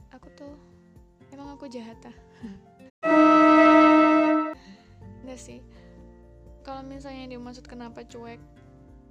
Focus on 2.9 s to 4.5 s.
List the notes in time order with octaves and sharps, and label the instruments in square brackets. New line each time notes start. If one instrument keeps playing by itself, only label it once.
[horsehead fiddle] D#4 E5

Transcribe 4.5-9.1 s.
enggak sih. Kalau misalnya dia maksud kenapa cuek